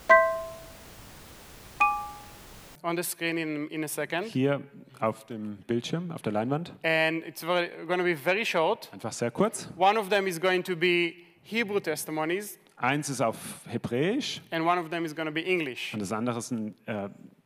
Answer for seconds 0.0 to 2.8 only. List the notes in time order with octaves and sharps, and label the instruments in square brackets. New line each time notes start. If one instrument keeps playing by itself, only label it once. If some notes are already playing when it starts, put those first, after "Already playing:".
[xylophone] E5 C6 G6 B6
G#5 D6 D#7